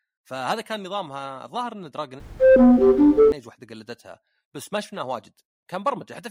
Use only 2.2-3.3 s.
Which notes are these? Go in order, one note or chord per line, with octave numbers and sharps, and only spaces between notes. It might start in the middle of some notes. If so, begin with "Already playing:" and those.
C5
B3
G4
D4
A4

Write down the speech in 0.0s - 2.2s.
فهذا كان نظامها. الظاهر إن Dragon